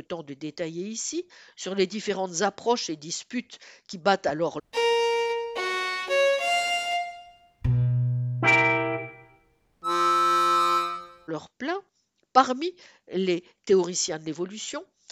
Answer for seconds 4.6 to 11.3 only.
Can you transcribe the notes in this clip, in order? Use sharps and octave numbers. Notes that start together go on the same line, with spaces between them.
A#4
F#4
C#5
F5
B2
E4 G4 A#4
F3 E6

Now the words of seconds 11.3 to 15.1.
leur plein, parmi les théoriciens de l'évolution,